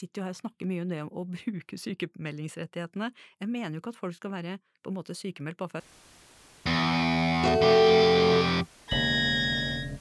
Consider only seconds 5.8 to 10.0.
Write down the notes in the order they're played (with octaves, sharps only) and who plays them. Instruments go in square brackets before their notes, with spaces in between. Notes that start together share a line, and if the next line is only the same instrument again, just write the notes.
[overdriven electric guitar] E2
[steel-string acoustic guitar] D2 A3 F#4
[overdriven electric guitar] F2 G4
[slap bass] E1 C#3 G#3 [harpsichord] D#2 B5 [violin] G#6 A#6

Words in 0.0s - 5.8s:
sitter jo her og snakker mye om det om å bruke sykemeldingsrettighetene. Jeg mener jo ikke at folk skal være på en måte sykemeldt bare for å